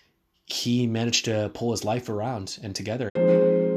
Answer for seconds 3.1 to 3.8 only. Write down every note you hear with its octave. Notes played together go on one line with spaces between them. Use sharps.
F3 G#3 C4 D#4 C5